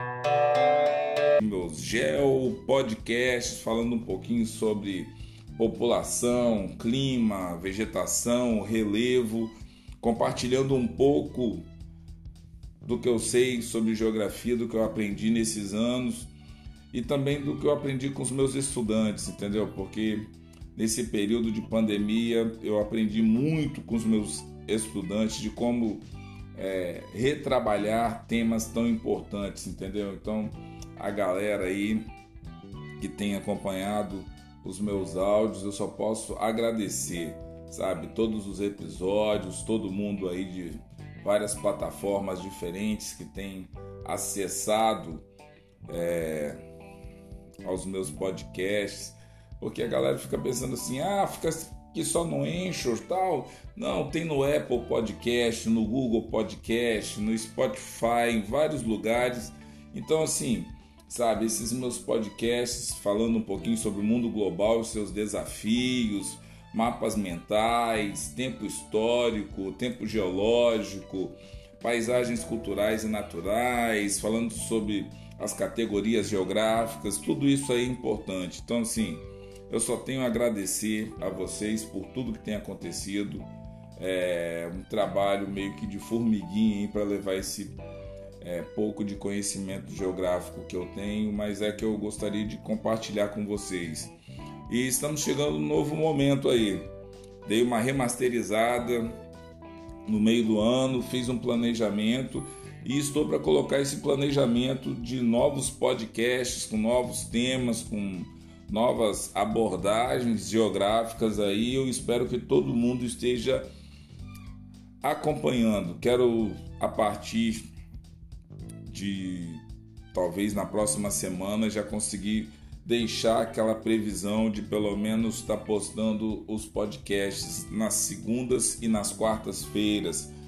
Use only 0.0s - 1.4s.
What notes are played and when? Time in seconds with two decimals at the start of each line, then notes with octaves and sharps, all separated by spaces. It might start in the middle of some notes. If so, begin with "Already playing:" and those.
Already playing: B2
0.24 D3
0.55 C4
0.86 A3
1.16 D3